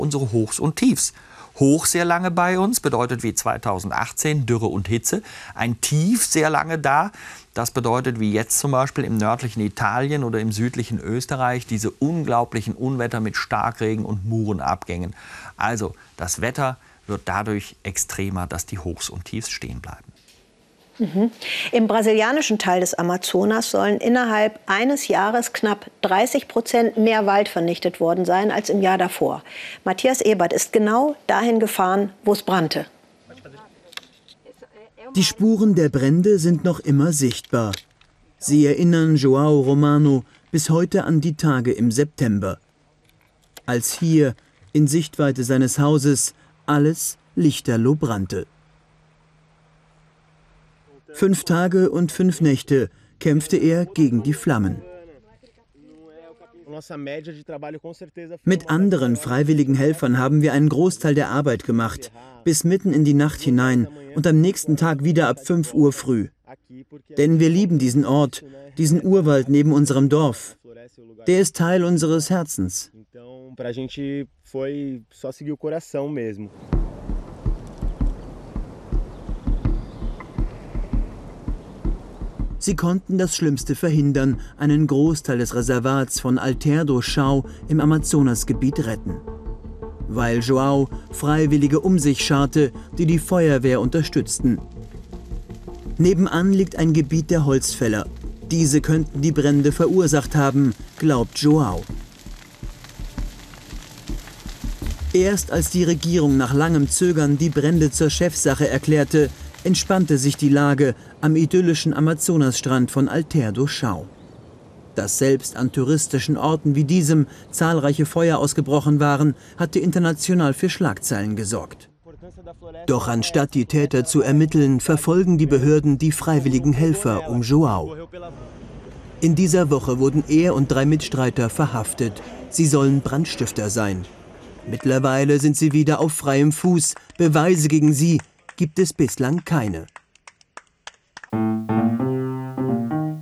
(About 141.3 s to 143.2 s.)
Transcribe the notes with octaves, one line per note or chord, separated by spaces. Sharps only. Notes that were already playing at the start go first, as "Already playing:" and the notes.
A2
A2
A#2
C3
C3
A#2
D#3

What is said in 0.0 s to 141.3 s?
unsere Hochs und Tiefs. Hoch sehr lange bei uns, bedeutet wie 2018 Dürre und Hitze. Ein Tief sehr lange da, das bedeutet wie jetzt zum Beispiel im nördlichen Italien oder im südlichen Österreich diese unglaublichen Unwetter mit Starkregen und Murenabgängen. Also das Wetter wird dadurch extremer, dass die Hochs und Tiefs stehen bleiben. Mhm. Im brasilianischen Teil des Amazonas sollen innerhalb eines Jahres knapp 30 Prozent mehr Wald vernichtet worden sein als im Jahr davor. Matthias Ebert ist genau dahin gefahren, wo es brannte. Die Spuren der Brände sind noch immer sichtbar. Sie erinnern Joao Romano bis heute an die Tage im September, als hier in Sichtweite seines Hauses alles lichterloh brannte. Fünf Tage und fünf Nächte kämpfte er gegen die Flammen. Mit anderen freiwilligen Helfern haben wir einen Großteil der Arbeit gemacht, bis mitten in die Nacht hinein und am nächsten Tag wieder ab 5 Uhr früh. Denn wir lieben diesen Ort, diesen Urwald neben unserem Dorf. Der ist Teil unseres Herzens. Sie konnten das Schlimmste verhindern, einen Großteil des Reservats von Alter do Chão im Amazonasgebiet retten. Weil Joao Freiwillige um sich scharte, die die Feuerwehr unterstützten. Nebenan liegt ein Gebiet der Holzfäller. Diese könnten die Brände verursacht haben, glaubt Joao. Erst als die Regierung nach langem Zögern die Brände zur Chefsache erklärte, entspannte sich die Lage am idyllischen Amazonasstrand von Alter Chão. Dass selbst an touristischen Orten wie diesem zahlreiche Feuer ausgebrochen waren, hatte international für Schlagzeilen gesorgt. Doch anstatt die Täter zu ermitteln, verfolgen die Behörden die freiwilligen Helfer um Joao. In dieser Woche wurden er und drei Mitstreiter verhaftet. Sie sollen Brandstifter sein. Mittlerweile sind sie wieder auf freiem Fuß. Beweise gegen sie gibt es bislang keine.